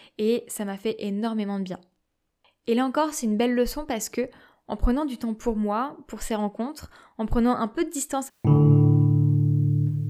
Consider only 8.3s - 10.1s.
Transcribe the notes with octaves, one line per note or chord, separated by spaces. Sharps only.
A2 D3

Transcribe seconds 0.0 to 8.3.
et ça m'a fait énormément de bien. Et là encore, c'est une belle leçon parce que, en prenant du temps pour moi, pour ces rencontres, en prenant un peu de distance